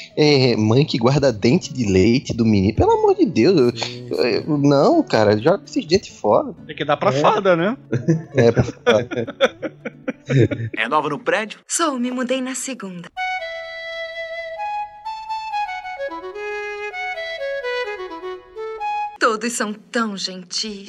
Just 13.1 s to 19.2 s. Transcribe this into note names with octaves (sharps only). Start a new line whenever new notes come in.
F#5
E5
G#5
A5
A5
G#5
F#5
F#5
C#5
E4
F#4
G#4
F#5
E5
C#5
B4
G#4
F#4
E4
F#4
A4
G#5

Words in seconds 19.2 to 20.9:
Todos são tão gentis.